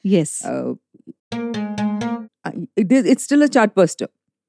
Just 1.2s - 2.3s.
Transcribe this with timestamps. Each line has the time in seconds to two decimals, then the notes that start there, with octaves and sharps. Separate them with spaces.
1.32 A#3
1.54 G#3
1.78 G#3
2.01 A#3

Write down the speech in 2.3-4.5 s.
it, it's still a chartbuster